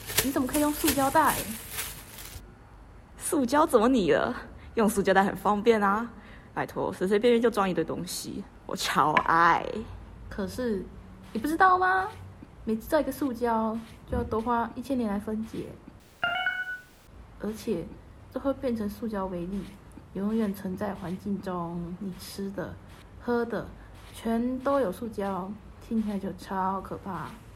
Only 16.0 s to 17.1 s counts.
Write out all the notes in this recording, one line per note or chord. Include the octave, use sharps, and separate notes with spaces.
F5
F#5
F#6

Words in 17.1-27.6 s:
而且这会变成塑胶微粒，永远存在环境中。你吃的、喝的，全都有塑胶，听起来就超可怕，